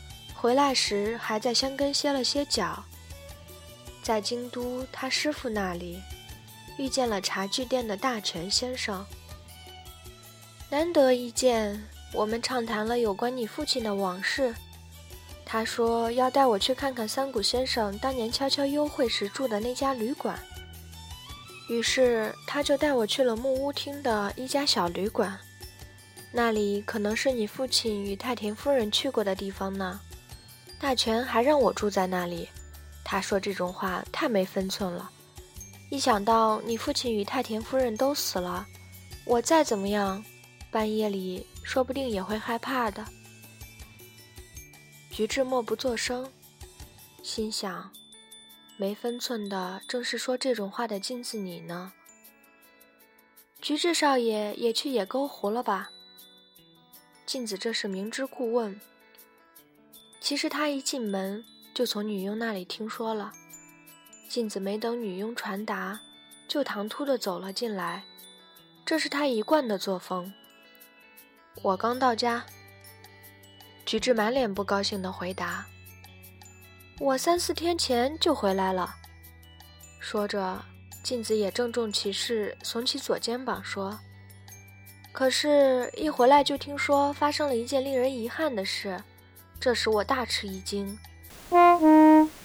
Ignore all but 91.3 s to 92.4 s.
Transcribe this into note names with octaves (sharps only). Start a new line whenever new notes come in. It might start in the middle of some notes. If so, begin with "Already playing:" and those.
F4
D#4